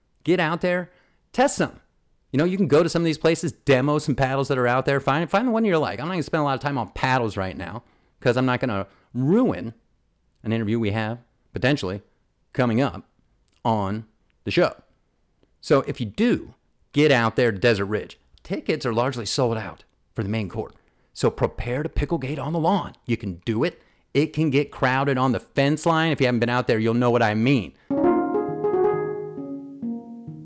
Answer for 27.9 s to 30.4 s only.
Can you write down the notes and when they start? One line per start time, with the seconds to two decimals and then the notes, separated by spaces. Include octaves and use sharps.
27.91 C#4
27.97 D#4
28.04 A#3 F4
28.34 G#4
28.48 D#3
28.64 G#4
28.73 F#4
28.84 G#4
28.93 D#3
29.37 C#4
29.83 A#3
30.27 D#3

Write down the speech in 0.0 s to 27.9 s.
Get out there, test some. You know, you can go to some of these places, demo some paddles that are out there. Find find the one you're like. I'm not gonna spend a lot of time on paddles right now because I'm not gonna ruin an interview we have potentially coming up on the show. So if you do get out there to Desert Ridge, tickets are largely sold out for the main court. So prepare to picklegate on the lawn. You can do it. It can get crowded on the fence line. If you haven't been out there, you'll know what I mean.